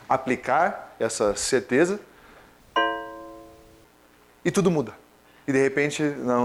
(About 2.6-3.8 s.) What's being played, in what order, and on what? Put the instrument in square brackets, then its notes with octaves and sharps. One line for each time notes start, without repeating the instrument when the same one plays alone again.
[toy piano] E4 A4 C#5 F5 C6